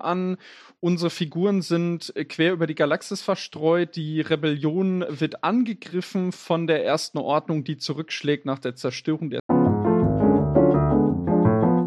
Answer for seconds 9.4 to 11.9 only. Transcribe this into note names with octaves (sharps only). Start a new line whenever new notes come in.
C#3 F3 B3 F4
G#2
F3 A3 F4
G#1
F#2 D3 G#3
D2
D3 F#3 C#4 F4
D2
D3 G#3 B3
F2
F3 G#3 D4
A2
F3 B3